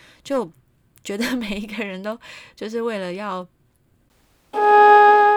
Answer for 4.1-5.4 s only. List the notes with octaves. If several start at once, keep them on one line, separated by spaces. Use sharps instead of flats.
G#4